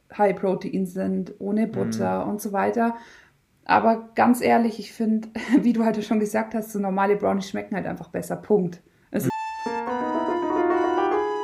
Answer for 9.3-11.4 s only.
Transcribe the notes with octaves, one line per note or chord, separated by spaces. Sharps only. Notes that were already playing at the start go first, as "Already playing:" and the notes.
Already playing: A5
A#3
B3 C#6
B5
D#4
E4
F4
D#4
F#4
F4
F#4 C#6
B5
F#4
G4
G#4 B5 C#6